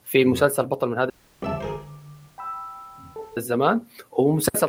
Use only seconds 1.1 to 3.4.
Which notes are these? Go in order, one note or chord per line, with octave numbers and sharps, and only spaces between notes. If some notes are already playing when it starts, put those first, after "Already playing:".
C2 D3 E5 A5 D6
G#4 A#4 C5
G5 B5 E6
A4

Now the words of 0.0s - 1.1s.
في مسلسل بطل من هذا